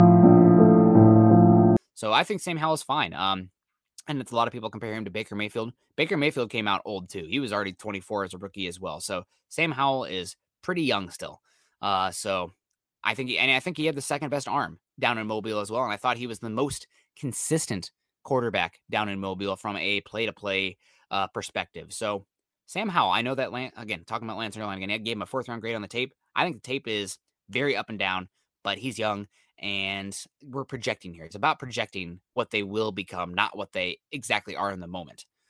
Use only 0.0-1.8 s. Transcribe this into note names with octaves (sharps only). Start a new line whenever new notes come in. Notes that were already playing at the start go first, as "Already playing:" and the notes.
Already playing: A2 F3
A#1
A3
A2
F3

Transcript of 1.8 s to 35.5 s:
So I think Sam Howell is fine. Um, and it's a lot of people compare him to Baker Mayfield. Baker Mayfield came out old too. He was already 24 as a rookie as well. So Sam Howell is pretty young still. Uh, so I think, he, and I think he had the second best arm down in Mobile as well. And I thought he was the most consistent quarterback down in Mobile from a play to play uh perspective. So Sam Howell, I know that Lan- again talking about Lance Zierlein again. I gave him a fourth round grade on the tape. I think the tape is very up and down, but he's young and we're projecting here. It's about projecting what they will become, not what they exactly are in the moment.